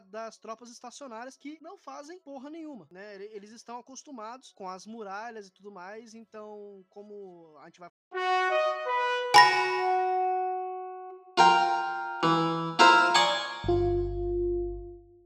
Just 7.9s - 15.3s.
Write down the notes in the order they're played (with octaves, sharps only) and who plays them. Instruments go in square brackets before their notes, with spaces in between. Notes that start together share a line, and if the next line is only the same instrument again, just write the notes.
[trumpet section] F#4
D#5
B4
[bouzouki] F#4 [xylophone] G#5 B5 A#6
[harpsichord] F4 A#4 G5
E3
E4 F4 A#4 C5
D5 D#5 G#5 C6 C#6
[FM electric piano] G1 F4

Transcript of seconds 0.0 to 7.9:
das tropas estacionárias que não fazem porra nenhuma, né? Ele- Eles estão acostumados com as muralhas e tudo mais, então, como a gente vai